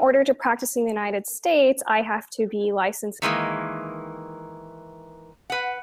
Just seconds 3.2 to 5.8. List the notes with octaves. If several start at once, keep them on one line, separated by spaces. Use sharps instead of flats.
D#3 E3 G#3 A#3
B4 F#5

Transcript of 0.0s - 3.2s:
order to practice in the United States, I have to be licensed